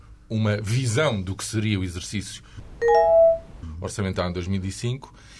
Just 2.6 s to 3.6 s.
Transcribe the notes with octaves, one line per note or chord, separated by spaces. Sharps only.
A#4
G#5
E5